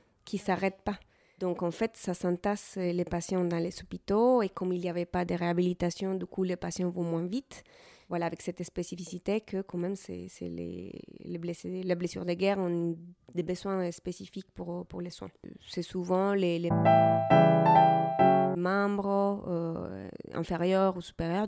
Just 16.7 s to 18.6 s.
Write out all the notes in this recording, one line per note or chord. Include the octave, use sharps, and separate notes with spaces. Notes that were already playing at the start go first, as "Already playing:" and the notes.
Already playing: A2 E3 G3
E5 G5
C#3 E3 G3 E5 G5
A5
E5 G5
C#3 F#3 C#4 E5 G5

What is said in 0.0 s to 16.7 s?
qui s'arrête pas. Donc en fait, ça s'entasse les patients dans les hôpitaux et comme il n'y avait pas de réhabilitation, du coup les patients vont moins vite. Voilà, avec cette spécificité que quand même c'est les, les, blessés, les blessures de guerre ont des besoins spécifiques pour, les soins. C'est souvent les,